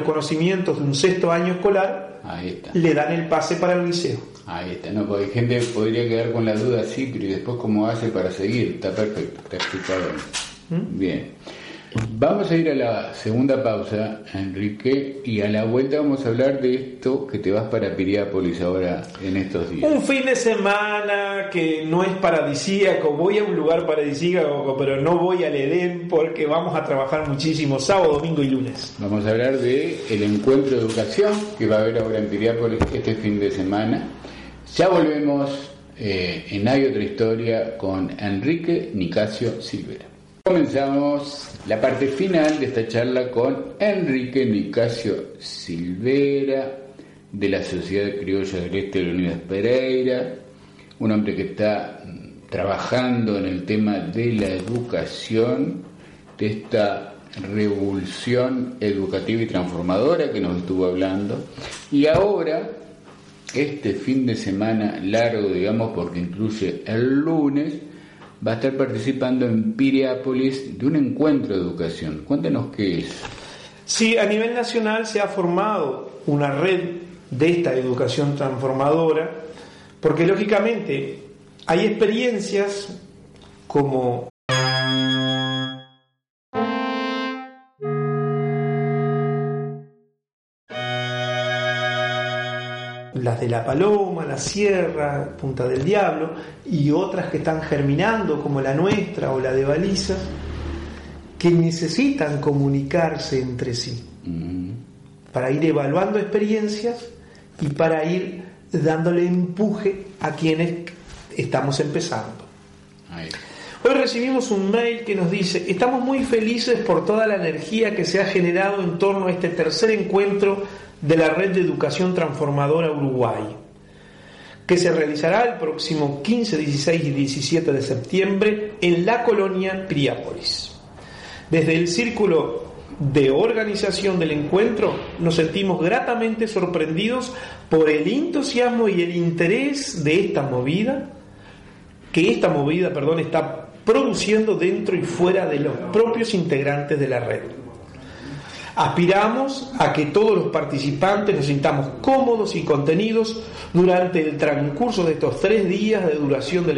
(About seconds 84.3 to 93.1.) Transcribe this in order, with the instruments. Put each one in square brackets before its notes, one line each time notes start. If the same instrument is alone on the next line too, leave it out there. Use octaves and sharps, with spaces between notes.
[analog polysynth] C3 G#6
[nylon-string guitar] A3 A#3 [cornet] C4
[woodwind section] D3 A#3 G#4
[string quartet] B2 D#5 F#5 G#6